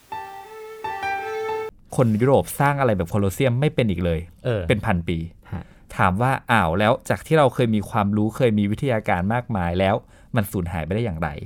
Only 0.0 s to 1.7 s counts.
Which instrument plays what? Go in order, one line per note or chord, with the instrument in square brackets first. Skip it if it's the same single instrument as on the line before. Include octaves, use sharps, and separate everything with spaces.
[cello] G4 [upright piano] A5
[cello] A4
[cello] G4 [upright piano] A5
[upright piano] G5
[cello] A4
[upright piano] A5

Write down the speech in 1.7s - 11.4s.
คนยุโรปสร้างอะไรแบบโคลอสเซียมไม่เป็นอีกเลยเออเป็นพันปีฮะถามว่าอ้าวแล้วจากที่เราเคยมีความรู้เคยมีวิทยาการมากมายแล้วมันสูญหายไปได้อย่างไร